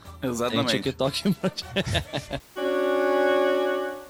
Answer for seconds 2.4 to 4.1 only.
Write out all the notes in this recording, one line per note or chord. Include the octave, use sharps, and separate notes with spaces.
C#4 D4 F#4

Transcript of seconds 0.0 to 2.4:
Tem Exatamente. TikTok pra te-